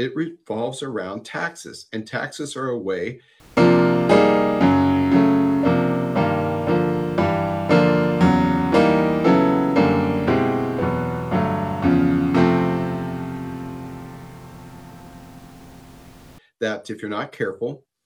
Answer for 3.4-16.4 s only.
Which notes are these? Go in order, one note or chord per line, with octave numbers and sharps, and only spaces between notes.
C3 F3 A#3 D4 F4
G3 A#3 D#4 G#4
F#2 C#3 F#3
C#3 F#3 A3
C3 F3 A#3 D4
G2 D#3 G3 A#3
D3 F3 A#3
G2 E3 G3
D3 F3 A#3 D4 F4
E2 C#3 F#3
E3 G3 A#3 D#4
C#3 F#3 B3 E4 A4
F#2 D3 G3 A#3
B2 G#3 C4 E4 G4
E2 B2 F#3 B3
G2 D3 F#3 A3
E2 C#3 F3
C3 F3 A3 C4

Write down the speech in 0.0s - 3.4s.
It revolves around taxes, and taxes are a way